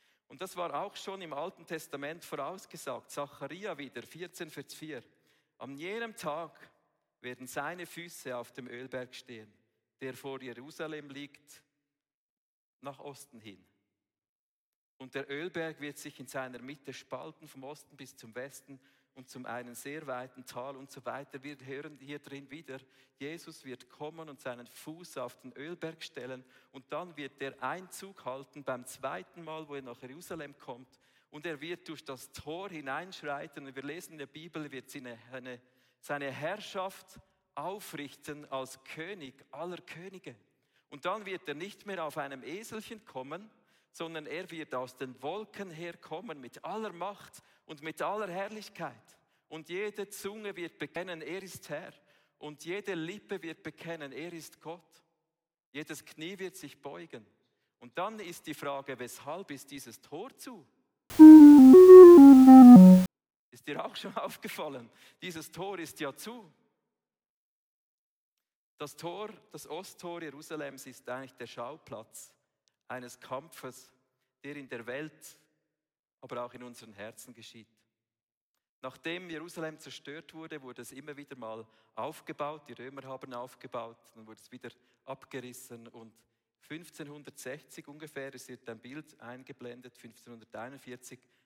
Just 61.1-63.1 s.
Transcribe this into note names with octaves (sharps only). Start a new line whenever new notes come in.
D#4
D4
C4
F#4
F#4
F4
C#4
C4
C4
B3
F#3